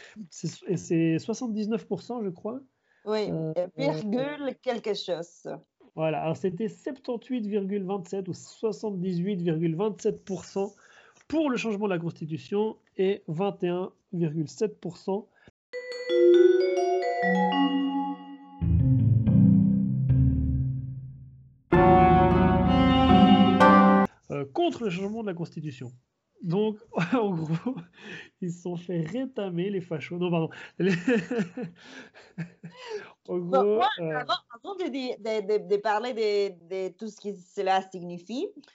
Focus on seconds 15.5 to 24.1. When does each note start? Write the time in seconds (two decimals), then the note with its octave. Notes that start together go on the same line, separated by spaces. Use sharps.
15.73 B4
15.92 B4
16.10 F4
16.34 F#4
16.60 C#5
16.77 F5
17.02 B4
17.22 F#3
17.35 G#5
17.52 C#4
18.61 A1 E2
18.79 C3
18.99 A2
19.26 C3 E3 G3
20.09 D1 C3
21.73 A1 D#2 F3 F#3 F4 A5
22.31 F#2 B2 F#3
22.65 C4
23.09 G#2 F#3 G3 F#4
23.60 G3 D4 G4 C5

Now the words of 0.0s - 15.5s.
C'est 79%, je crois. Oui, euh, virgule quelque chose. Voilà, alors c'était 78,27 ou 78,27% pour le changement de la Constitution et 21,7%